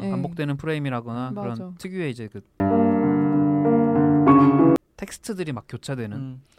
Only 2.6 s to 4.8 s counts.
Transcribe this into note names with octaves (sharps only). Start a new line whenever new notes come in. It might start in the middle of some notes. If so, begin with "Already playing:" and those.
Already playing: G2
A#3
D3
D3
A#3
D3
C#3 C#6
E3